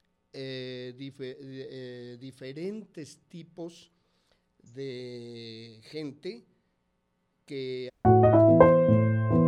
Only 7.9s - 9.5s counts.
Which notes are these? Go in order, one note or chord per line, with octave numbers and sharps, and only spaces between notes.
A2 F#4 F#5
D#5
E4 E5
E3 B3
C5
A2
E3 B3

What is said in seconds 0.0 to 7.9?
eh, eh, diferentes tipos de gente que